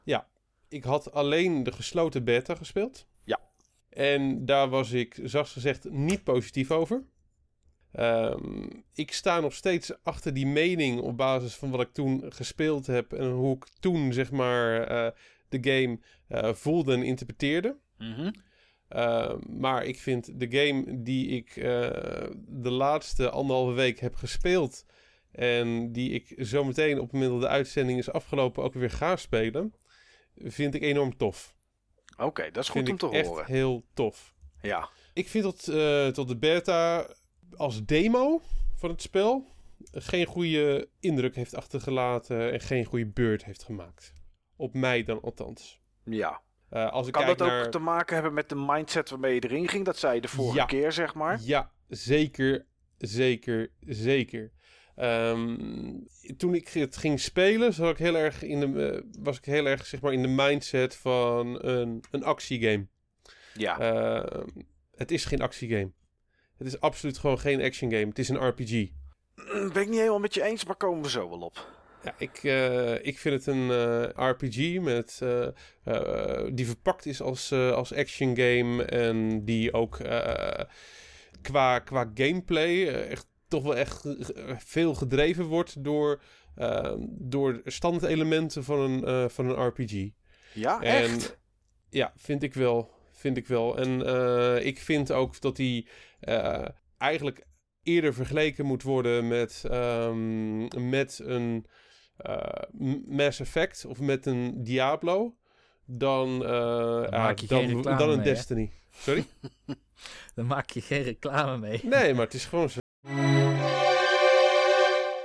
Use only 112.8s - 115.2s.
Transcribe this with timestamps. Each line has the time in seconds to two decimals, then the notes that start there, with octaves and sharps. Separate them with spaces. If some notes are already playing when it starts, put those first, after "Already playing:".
113.03 C#3 E4 B6
113.51 F#4 C5 D5 G5